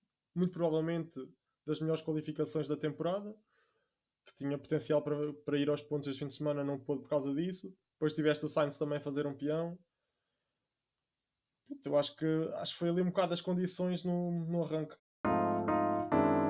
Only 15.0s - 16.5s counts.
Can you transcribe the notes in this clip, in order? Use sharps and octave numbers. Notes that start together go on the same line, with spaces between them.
G#2 F3 A3 C4 D#4 F4
D#4 F4
F#2 D#3 G#3 C4 D4 E4